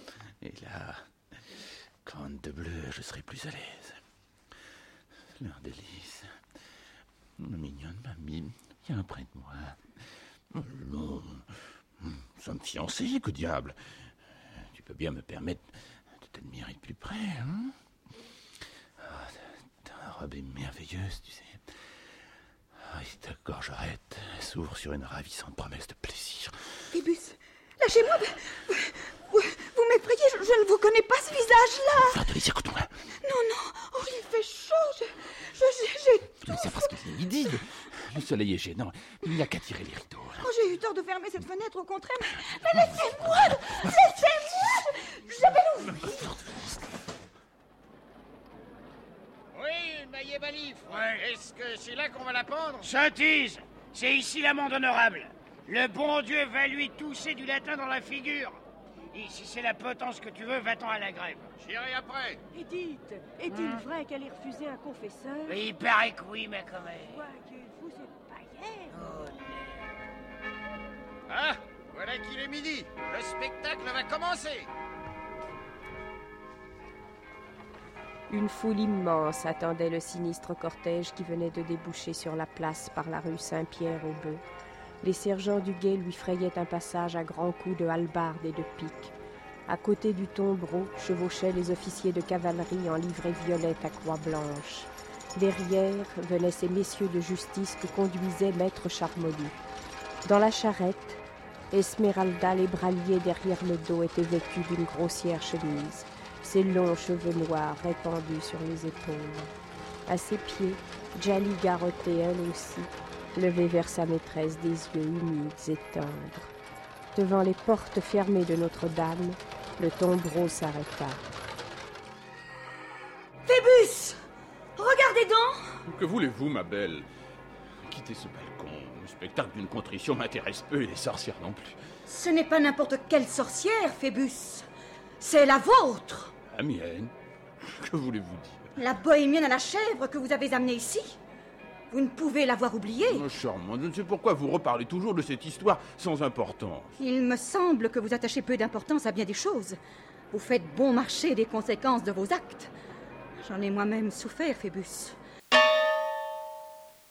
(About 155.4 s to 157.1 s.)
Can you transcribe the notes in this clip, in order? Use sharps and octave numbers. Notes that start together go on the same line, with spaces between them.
C#5 D#5 A5